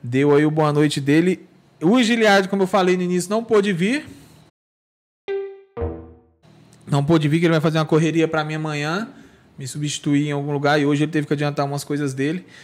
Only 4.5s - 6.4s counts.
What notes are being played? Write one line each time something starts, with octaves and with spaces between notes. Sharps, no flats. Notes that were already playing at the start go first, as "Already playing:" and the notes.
G4
E2 A#2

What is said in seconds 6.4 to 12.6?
Não pôde vir, que ele vai fazer uma correria para mim amanhã, me substituir em algum lugar, e hoje ele teve que adiantar umas coisas dele.